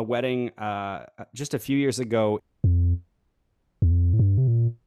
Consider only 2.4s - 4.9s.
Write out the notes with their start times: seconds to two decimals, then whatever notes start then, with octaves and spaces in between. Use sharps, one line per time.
2.64 F2
3.82 E2
3.91 F2
4.13 A2
4.19 G2
4.38 C3
4.48 A#2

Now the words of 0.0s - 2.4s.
a wedding uh just a few years ago